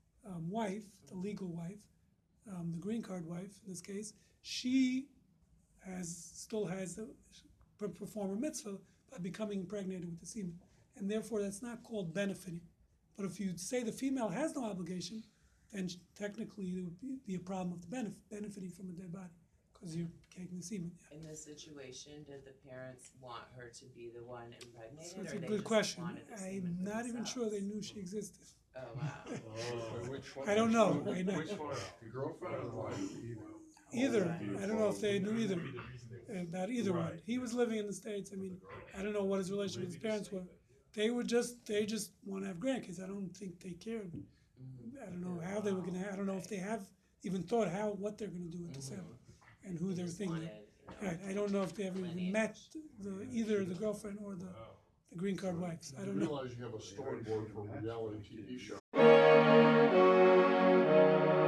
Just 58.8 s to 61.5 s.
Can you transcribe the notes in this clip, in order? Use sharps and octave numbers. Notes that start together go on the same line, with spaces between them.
D#3 A#3 C#4 C#5
A#4
F#3 A#3 C#4 F#4
D#3 F#3 C#4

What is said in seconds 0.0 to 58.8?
um, wife, the legal wife, um, the green card wife in this case, she has still has per- perform a mitzvah by becoming impregnated with the semen, and therefore that's not called benefiting. But if you say the female has no obligation, then technically it would be, be a problem of the benef- benefiting from a dead body because you're taking the semen. Yeah. In this situation, did the parents want her to be the one impregnated, So it's or a they good question. wanted the semen I'm for not even sure they knew she existed. Oh wow. Oh. Wait, Which one? I don't know. Which know. one? Which one? The girlfriend or the wife? either. I don't know if they knew either Maybe the reason they- about either one. He was living in the states. I mean, I don't know what his relationship with his parents were. They were just they just want to have grandkids. I don't think they cared. I don't know how they were gonna. I don't know if they have even thought how what they're gonna do with the sample and who they're thinking. wanted, you know, Right. I don't know if they ever even met the either the girlfriend or the, the green card wives. I don't know. realize you have a storyboard for a reality TV show.